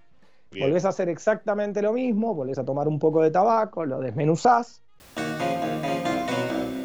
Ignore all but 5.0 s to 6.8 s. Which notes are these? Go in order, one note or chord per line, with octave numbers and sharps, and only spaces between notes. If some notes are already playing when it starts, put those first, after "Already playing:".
D#2 F#4
C#3 F3
D#2
C#3 F3
C2 F4
B2 F#3 F#4
C2